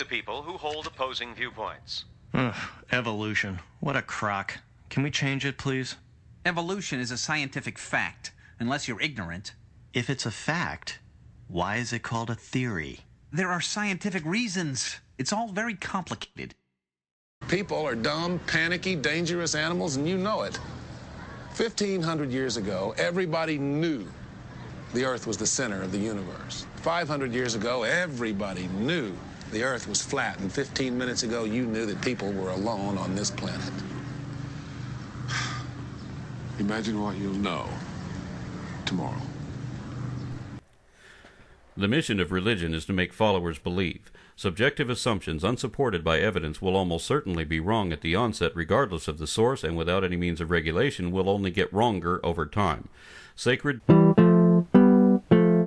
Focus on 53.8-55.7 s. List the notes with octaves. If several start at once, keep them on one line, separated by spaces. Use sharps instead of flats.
E3 G3
F3 A3
G3 B3
F3 A3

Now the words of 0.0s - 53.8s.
people who hold opposing viewpoints. Ugh, evolution. What a crock. Can we change it, please? Evolution is a scientific fact, unless you're ignorant. If it's a fact, why is it called a theory? There are scientific reasons. It's all very complicated. People are dumb, panicky, dangerous animals, and you know it. 1,500 years ago, everybody knew the Earth was the center of the universe. 500 years ago, everybody knew the Earth was flat. And 15 minutes ago, you knew that people were alone on this planet. Imagine what you'll know tomorrow. The mission of religion is to make followers believe. Subjective assumptions unsupported by evidence will almost certainly be wrong at the onset, regardless of the source, and without any means of regulation will only get wronger over time. Sacred